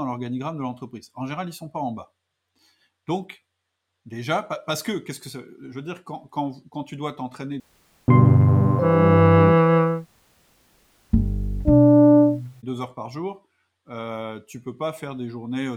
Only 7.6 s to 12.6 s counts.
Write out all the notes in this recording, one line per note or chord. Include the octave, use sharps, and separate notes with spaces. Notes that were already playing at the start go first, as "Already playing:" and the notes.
G2 B2 D3 C6
E3 C5
G1
B2 D4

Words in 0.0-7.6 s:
l'organigramme de l'entreprise. En général, ils sont pas en bas. Donc, déjà, parce que, qu'est-ce que je veux dire, quand, tu dois t'entraîner